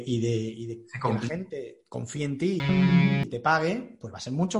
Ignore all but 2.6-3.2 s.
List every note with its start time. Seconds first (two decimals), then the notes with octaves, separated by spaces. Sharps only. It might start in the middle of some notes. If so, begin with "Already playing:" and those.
Already playing: C#3
2.69 F#3
2.86 F3
3.01 G3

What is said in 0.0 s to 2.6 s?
y de, y de que la gente confíe en ti